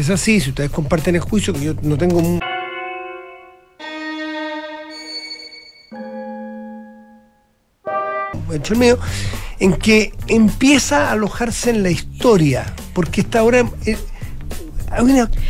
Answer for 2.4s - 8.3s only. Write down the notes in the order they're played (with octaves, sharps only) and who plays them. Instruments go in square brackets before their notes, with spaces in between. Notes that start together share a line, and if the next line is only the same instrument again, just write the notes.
[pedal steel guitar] F4 F#4 C5 F#5
[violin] D#4
C#7
[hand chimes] A3 C5 G#5 G#6
[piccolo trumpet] G4 [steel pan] D#5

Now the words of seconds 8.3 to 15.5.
hecho el mío, en que empieza a alojarse en la historia, porque esta ahora... eh, hay una-